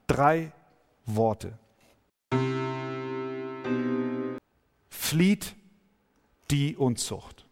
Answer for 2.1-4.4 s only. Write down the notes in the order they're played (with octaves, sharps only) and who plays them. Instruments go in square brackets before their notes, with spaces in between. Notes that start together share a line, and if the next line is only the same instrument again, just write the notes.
[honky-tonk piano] C3 [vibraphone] C#4 E4 G4
[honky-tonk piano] B2 [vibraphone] C4 D#4 G4 C5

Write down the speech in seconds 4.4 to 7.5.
Flieht die Unzucht.